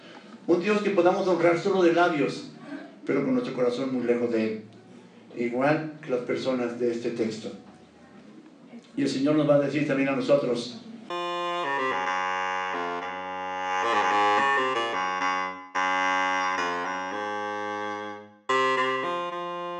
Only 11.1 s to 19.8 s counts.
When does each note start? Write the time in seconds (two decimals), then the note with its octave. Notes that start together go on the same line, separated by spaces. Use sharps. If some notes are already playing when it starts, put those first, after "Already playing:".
Already playing: F3
11.64 C#3
11.78 C3
11.92 F#2
12.06 F#2
12.74 F2
13.01 F#2
13.84 A#2
13.93 G#2
14.02 F#2
14.11 G#2
14.39 C#3
14.57 C3
14.75 A#2
14.93 F#2
15.20 F#2
15.75 F#2
16.57 F2
16.85 F#2
17.12 G#2
18.49 C3
18.77 C3
19.04 F3
19.32 F3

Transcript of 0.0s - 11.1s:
Un Dios que podamos honrar solo de labios, pero con nuestro corazón muy lejos de Él. Igual que las personas de este texto. Y el Señor nos va a decir también a nosotros,